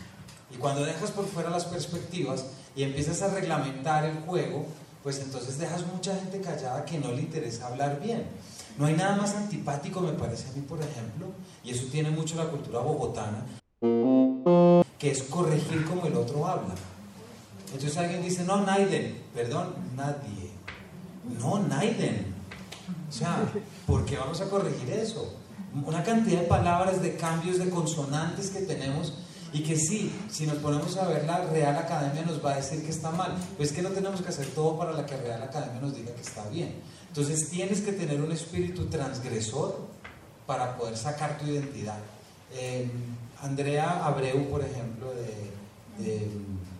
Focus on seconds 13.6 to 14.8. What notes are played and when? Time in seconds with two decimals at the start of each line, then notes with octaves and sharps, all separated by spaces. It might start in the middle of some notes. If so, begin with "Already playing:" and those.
13.83 A#2
14.04 C3
14.46 F3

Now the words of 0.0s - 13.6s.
Y cuando dejas por fuera las perspectivas y empiezas a reglamentar el juego, pues entonces dejas mucha gente callada que no le interesa hablar bien. No hay nada más antipático, me parece a mí, por ejemplo, y eso tiene mucho la cultura bogotana,